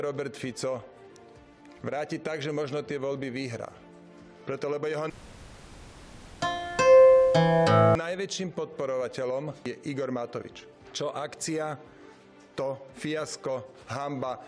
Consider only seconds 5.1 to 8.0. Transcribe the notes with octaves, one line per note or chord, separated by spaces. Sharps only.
F4
C5
E3
A2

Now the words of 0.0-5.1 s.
Robert Fico vráti tak, že možno tie voľby vyhrá. Preto, lebo jeho